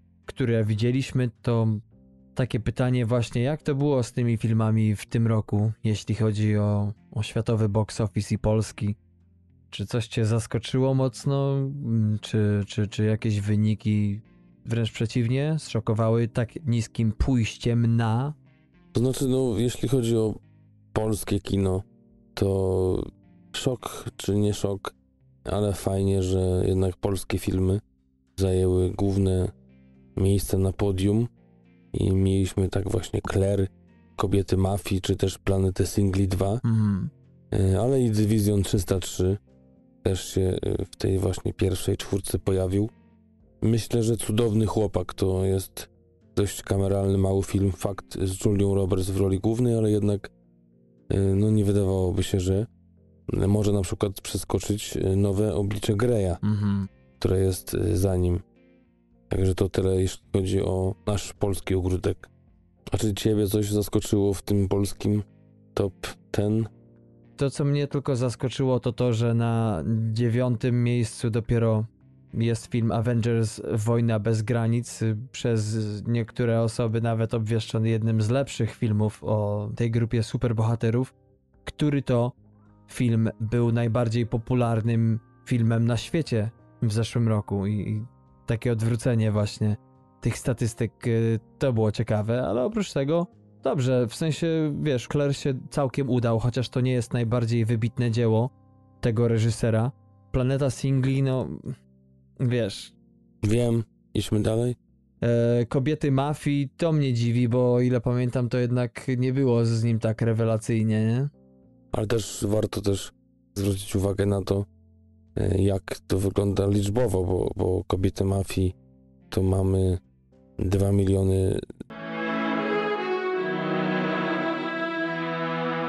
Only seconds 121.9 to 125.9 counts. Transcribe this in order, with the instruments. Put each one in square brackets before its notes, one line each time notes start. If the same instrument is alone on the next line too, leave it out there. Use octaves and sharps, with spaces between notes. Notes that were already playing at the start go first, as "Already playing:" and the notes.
Already playing: [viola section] E3 A3 C#4
E4
G#4
F#4
D#3 F#3 B3 E4
E3 B3